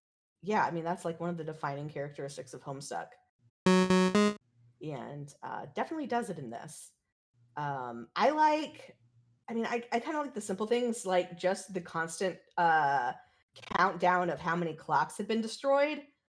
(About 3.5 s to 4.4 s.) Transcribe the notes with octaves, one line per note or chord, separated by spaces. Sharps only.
F#3
F#3
G#3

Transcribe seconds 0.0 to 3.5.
Yeah, I mean that's like one of the defining characteristics of Homestuck,